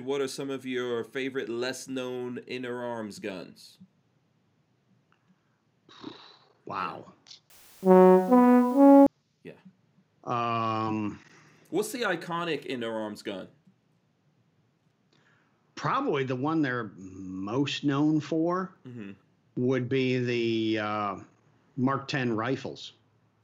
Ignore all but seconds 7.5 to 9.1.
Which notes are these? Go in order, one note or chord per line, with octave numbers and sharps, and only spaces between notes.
F#3
B3
C#4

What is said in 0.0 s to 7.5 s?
What are some of your favorite less known Interarms guns?" Wow.